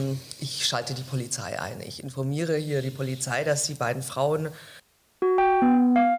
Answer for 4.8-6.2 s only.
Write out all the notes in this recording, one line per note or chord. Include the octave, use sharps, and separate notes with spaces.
F#4
G5
B3
F5